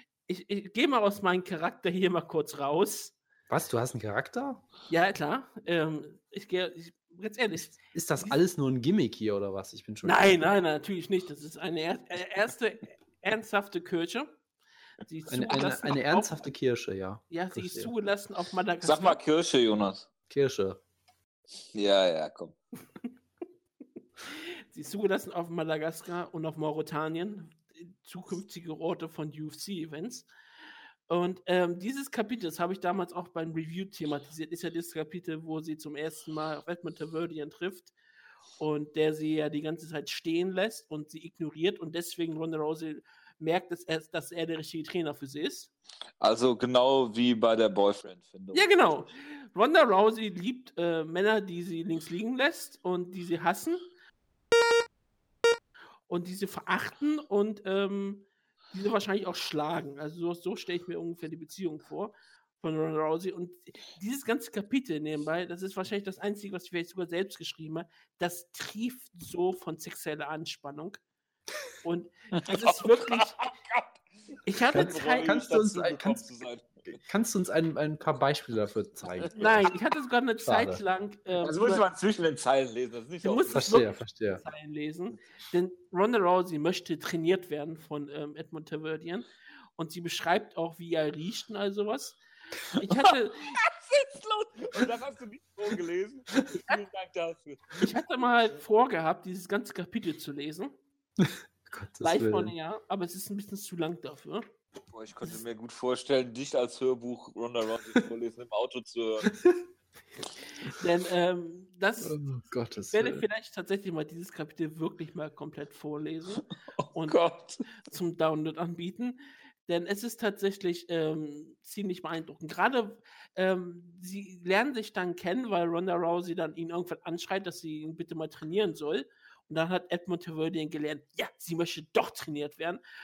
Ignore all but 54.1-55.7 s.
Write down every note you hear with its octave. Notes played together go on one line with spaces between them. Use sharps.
A#4
A#4